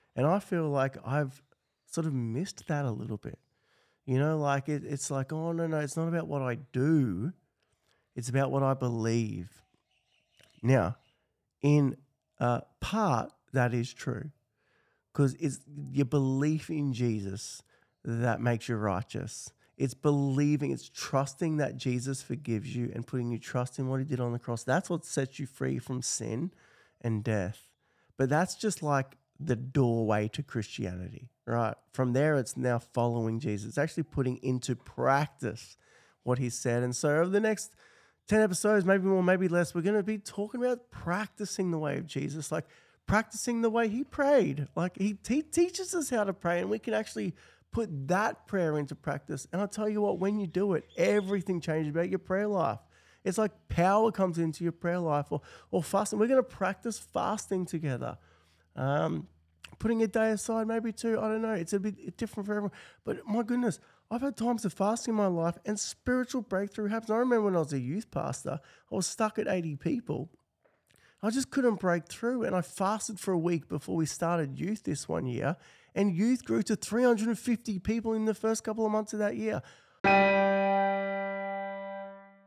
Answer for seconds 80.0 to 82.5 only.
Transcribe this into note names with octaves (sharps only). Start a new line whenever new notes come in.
G3 G5 D#7